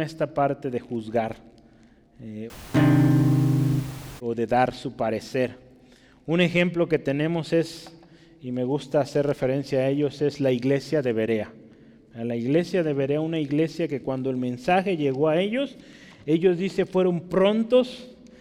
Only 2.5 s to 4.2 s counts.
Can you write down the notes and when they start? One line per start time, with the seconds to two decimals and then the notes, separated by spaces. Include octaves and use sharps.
2.74 C3 D#3 D4